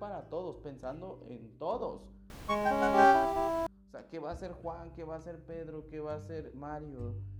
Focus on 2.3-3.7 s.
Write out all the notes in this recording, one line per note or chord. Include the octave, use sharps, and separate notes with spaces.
G#3 C#6
G5
C#4
F#5
G4
G5
E4
E4